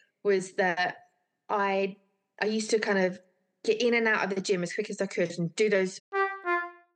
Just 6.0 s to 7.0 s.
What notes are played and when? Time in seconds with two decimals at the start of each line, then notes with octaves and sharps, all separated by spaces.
6.14 G4
6.46 F4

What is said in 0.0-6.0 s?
was that I I used to kind of get in and out of the gym as quick as I could and do those